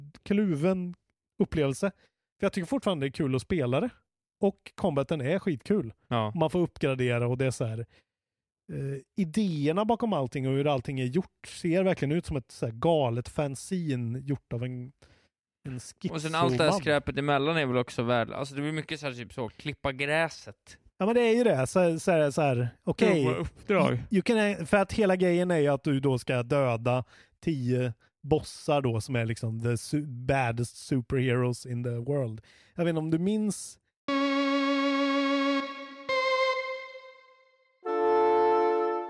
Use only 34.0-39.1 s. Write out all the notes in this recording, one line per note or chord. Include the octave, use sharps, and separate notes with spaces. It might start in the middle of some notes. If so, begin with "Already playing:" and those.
C#4
C5
D4 F4 A4